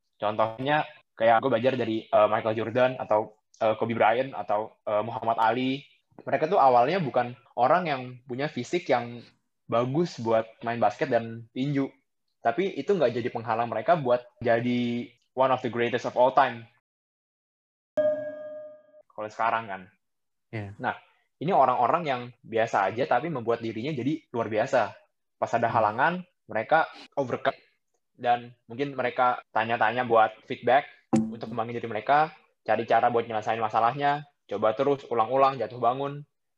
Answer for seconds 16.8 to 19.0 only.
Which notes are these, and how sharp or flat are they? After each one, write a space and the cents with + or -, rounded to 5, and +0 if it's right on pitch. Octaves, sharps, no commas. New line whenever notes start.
D#5 -40